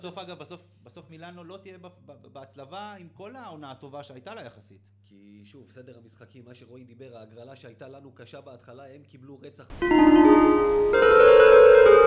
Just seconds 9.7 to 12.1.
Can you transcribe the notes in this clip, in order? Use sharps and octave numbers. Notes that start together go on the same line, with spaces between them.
F4
D#4
D4
D#4
F4
G#4
A#4 C5
A4 B4
A#4 C5
B4 C#5
A#4 C5
A4 B4
A#4 C5
A#4 C5
G#4 A#4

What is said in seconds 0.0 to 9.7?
בסוף, אגב, בסוף, בסוף מילאנו לא תהיה ב- ב- בהצלבה עם כל העונה הטובה שהייתה לה יחסית. כי שוב, סדר המשחקים, מה שרועי דיבר, ההגרלה שהייתה לנו קשה בהתחלה, הם קיבלו רצח